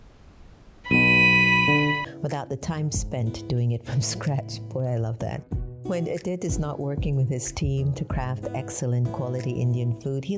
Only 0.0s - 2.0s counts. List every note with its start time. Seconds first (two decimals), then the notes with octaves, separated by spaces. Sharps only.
0.91 B1 B2 B5 D#7
1.68 D3